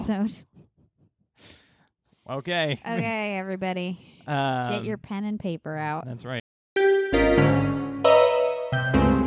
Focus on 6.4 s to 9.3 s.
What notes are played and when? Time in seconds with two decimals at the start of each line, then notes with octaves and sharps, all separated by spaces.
6.76 G4 G6
7.12 G#1 C#4 F4 A#4 D#5 B6
7.37 G#2 D3 C#4
8.04 B4 C#5 D#5 E5 A#5 E6
8.72 C3 G6
8.93 C#2 G2 C#3 G#3 A3 C4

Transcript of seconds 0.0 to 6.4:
episode. Okay. Okay, everybody, Um, get your pen and paper out. That's right.